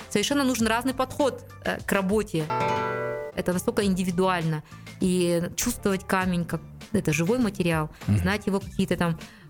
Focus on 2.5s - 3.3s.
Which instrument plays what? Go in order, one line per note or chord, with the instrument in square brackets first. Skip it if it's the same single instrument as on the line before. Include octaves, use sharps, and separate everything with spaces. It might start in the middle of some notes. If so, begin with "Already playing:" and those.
Already playing: [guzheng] B2 E4 A4
G3
B4
B2